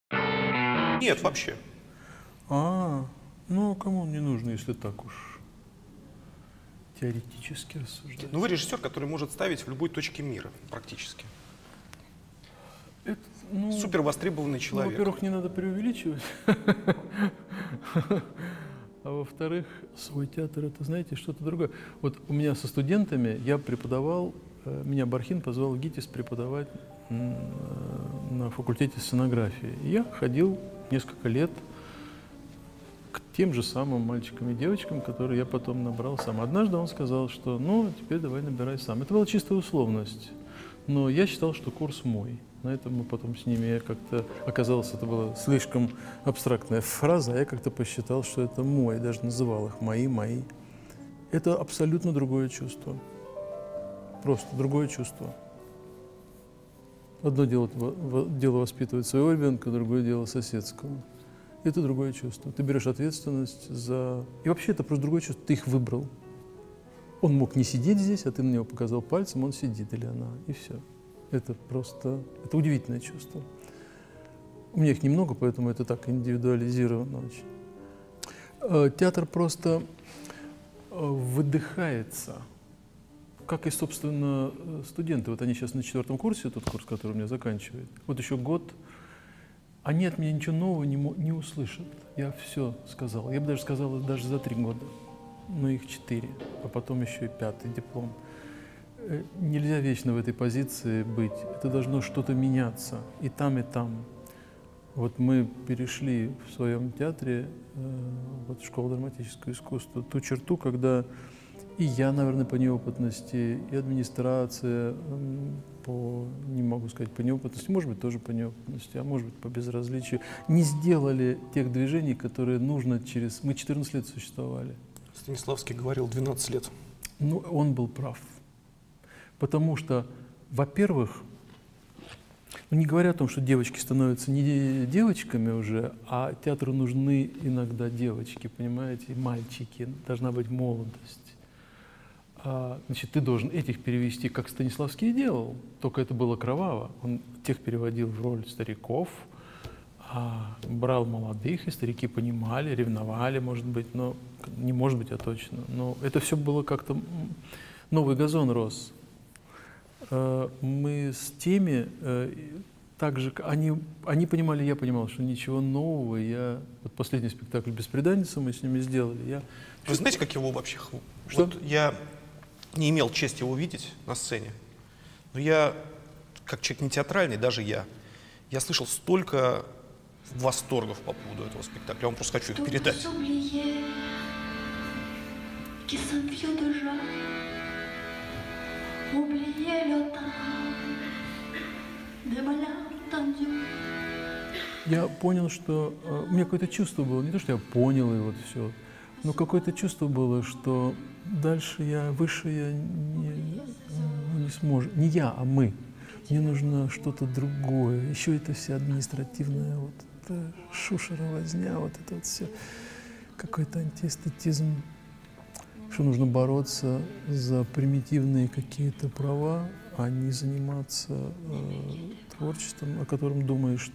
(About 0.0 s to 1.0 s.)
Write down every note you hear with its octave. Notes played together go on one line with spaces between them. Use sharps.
C2 A4
B2
D#2 E3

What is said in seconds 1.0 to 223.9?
Нет, вообще. А, ну кому он не нужно, если так уж. теоретически рассуждать. Ну, вы режиссер, который может ставить в любой точке мира, практически. Это, ну, Супер востребованный ну, человек. во-первых, не надо преувеличивать. А во-вторых, свой театр это, знаете, что-то другое. Вот у меня со студентами я преподавал, э, меня Бархин позвал в ГИТИС преподавать э, на факультете сценографии. И Я ходил несколько лет к тем же самым мальчикам и девочкам, которые я потом набрал сам. Однажды он сказал, что ну, теперь давай набирай сам. Это была чистая условность. Но я считал, что курс мой. На этом мы потом с ними как-то оказалось, это была слишком абстрактная фраза, а я как-то посчитал, что это мой, даже называл их мои, мои. Это абсолютно другое чувство. Просто другое чувство. Одно дело, дело воспитывать своего ребенка, другое дело соседского. Это другое чувство. Ты берешь ответственность за... И вообще это просто другое чувство. Ты их выбрал. Он мог не сидеть здесь, а ты на него показал пальцем, он сидит или она, и все. Это просто, это удивительное чувство. У меня их немного, поэтому это так индивидуализировано очень. Э, Театр просто э, выдыхается, как и, собственно, студенты. Вот они сейчас на четвертом курсе, тот курс, который у меня заканчивает. Вот еще год, они от меня ничего нового не, не услышат. Я все сказал. Я бы даже сказал, даже за три года. Ну, их четыре, а потом еще и пятый диплом. Э, Нельзя вечно в этой позиции быть. Это должно что-то меняться и там, и там. Вот мы перешли в своем театре, э, вот школа драматического искусства, ту черту, когда и я, наверное, по неопытности, и администрация по, не могу сказать по неопытности, может быть, тоже по неопытности, а может быть, по безразличию, не сделали тех движений, которые нужно через... Мы 14 лет существовали. Станиславский говорил 12 лет. Ну, он был прав. Потому что, во-первых, ну, не говоря о том, что девочки становятся не девочками уже, а театру нужны иногда девочки, понимаете, и мальчики, должна быть молодость. А, значит, ты должен этих перевести, как Станиславский делал, только это было кроваво. Он тех переводил в роль стариков, а брал молодых, и старики понимали, ревновали, может быть, но не может быть, а точно. Но это все было как-то новый газон рос. Э, Мы с теми э, так же, к- они, они понимали, я понимал, что ничего нового. Я вот последний спектакль «Беспреданница» мы с ними сделали. Я Вы знаете, как его вообще... Что? Вот я не имел чести его видеть на сцене, но я, как человек не театральный, даже я, я слышал столько восторгов по поводу этого спектакля. Я вам просто хочу их передать. Я понял, что э, у меня какое-то чувство было, не то, что я понял и вот все, но какое-то чувство было, что дальше я, выше я не, ну, не сможет. Не я, а мы. Мне нужно что-то другое. Еще это вся административная вот эта шушера, возня, вот это вот все. Какой-то антиэстетизм, что нужно бороться за примитивные какие-то права, а не заниматься э, творчеством, о котором думаешь